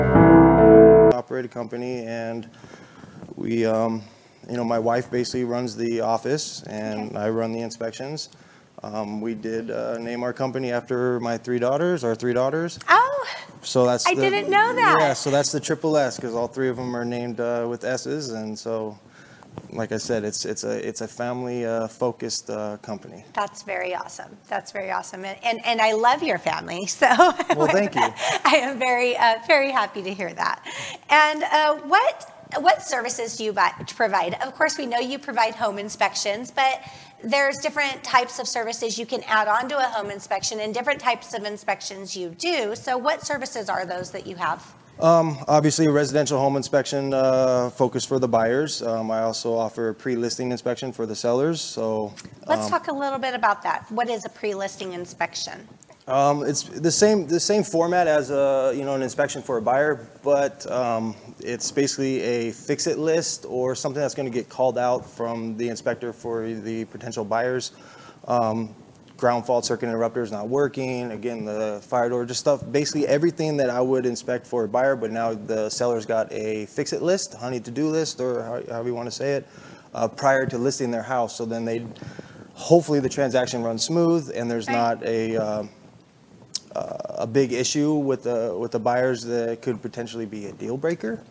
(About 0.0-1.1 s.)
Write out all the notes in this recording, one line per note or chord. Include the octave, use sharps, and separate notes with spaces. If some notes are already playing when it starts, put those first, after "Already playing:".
Already playing: C2 A3
E3
A3